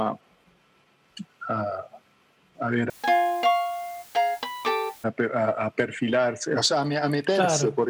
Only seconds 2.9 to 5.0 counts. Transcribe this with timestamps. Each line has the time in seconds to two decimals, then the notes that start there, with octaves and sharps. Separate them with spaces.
3.04 F4 G#5
3.43 F5 C#6
4.15 G#4 F5 A#5
4.43 B5
4.65 G4 A4 D6